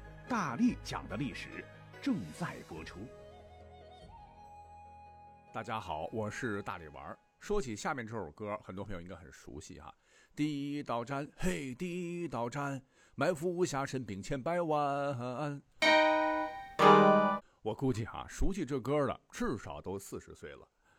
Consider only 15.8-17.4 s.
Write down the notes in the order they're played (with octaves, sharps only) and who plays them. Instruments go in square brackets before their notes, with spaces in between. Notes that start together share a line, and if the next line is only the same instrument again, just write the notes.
[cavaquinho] D#4 B4 [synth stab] G5 A#6 C#7
[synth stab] D#3 G3 G#3 [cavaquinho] B4 D5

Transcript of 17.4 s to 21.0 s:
我估计哈，熟悉这歌的至少都四十岁了。